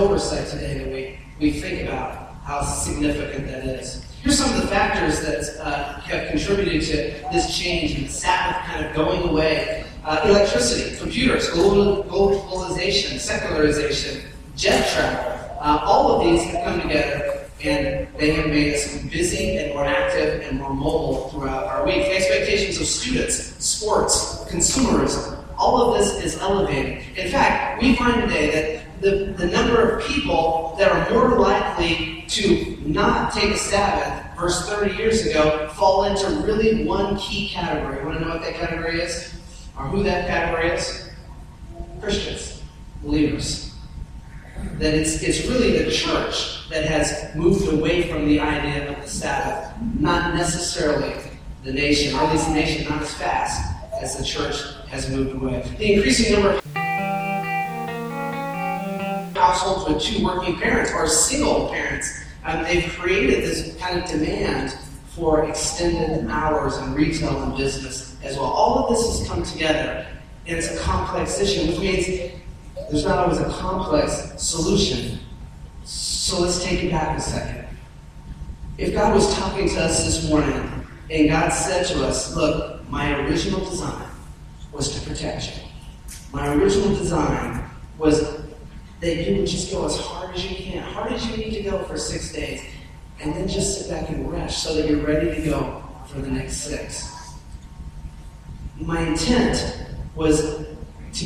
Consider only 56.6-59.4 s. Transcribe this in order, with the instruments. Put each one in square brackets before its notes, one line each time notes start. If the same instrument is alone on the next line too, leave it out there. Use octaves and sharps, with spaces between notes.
[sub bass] D3
[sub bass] E3 [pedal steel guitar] G4
[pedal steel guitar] G3
G4
G4
[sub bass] E3 [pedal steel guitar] A#3
[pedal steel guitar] A#3
C#4
C#4
[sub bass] F3 [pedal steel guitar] G4
[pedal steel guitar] G3
G3